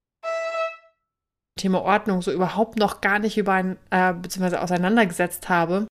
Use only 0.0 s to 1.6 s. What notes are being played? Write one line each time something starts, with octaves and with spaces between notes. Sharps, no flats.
E5